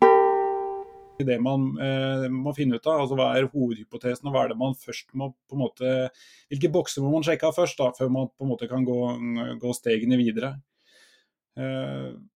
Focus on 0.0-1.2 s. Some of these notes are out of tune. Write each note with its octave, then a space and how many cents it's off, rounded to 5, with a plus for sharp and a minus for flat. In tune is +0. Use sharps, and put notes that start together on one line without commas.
G4 +0 A#4 -35 B5 +30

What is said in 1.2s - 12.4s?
i det man eh, må finne ut av, altså hva er hovedhypotesen og hva er det man først må på en måte Hvilke bokser må man sjekke av først, da, før man på en måte kan gå, gå stegene videre. Eh,